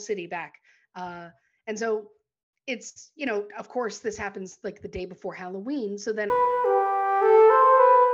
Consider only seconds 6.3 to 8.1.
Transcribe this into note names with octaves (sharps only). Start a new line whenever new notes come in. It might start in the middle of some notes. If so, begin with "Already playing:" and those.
Already playing: B4
G4
A4
C5
B4